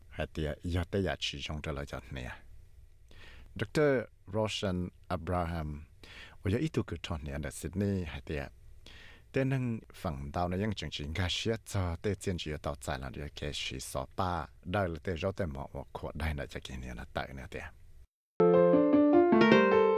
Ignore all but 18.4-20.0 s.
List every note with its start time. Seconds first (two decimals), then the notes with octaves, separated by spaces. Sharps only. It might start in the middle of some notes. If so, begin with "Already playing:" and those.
Already playing: F3 A4
18.54 C5
18.73 D4
18.93 D4
19.13 F4
19.32 A3
19.41 A#4
19.52 G3 C5
19.71 A4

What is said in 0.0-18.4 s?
หายเตียอย่าเตะชีจงจะละจันเนี่ยดรโรชันอับราฮัมว่าอย่าอีตุกุทอนเนี่ยในซิดนีย์หายเตียแต่นั่งฝั่งดาวนะยังจริงๆก็เชื่อจอแต่เจียนจีต่อใจแล้วเดี๋ยวแกชีสอป้าได้แล้วแต่เราแต่หมอว่าขวดได้นะจะกินเนี่ยนะแต่เนี่ยเดีย